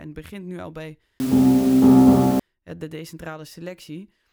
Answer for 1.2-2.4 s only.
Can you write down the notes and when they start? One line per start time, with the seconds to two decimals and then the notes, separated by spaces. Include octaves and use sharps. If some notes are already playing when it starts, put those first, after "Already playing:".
Already playing: C3
1.32 C2
1.57 C3
1.82 C2
2.07 C2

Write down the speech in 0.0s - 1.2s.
En het begint nu al bij